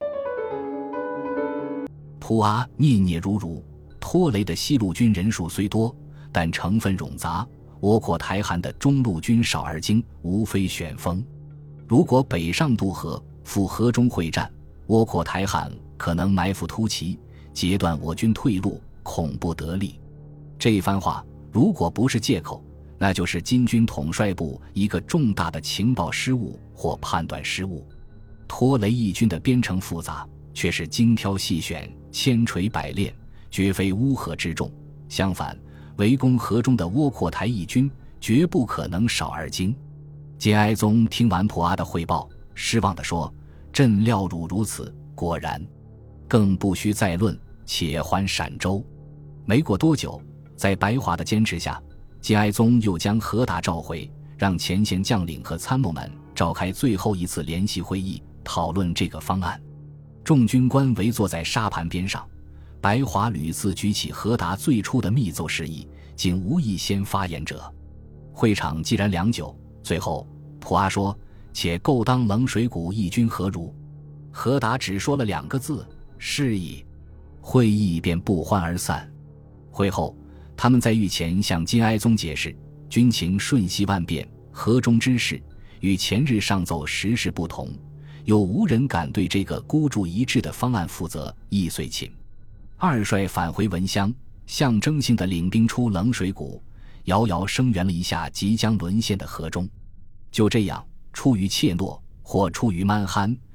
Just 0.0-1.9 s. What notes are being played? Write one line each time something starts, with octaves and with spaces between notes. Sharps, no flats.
D5
C#5
B4
A4
C#3 G#4
D4
D4 B4
C#3
B4
D4 A4
C#3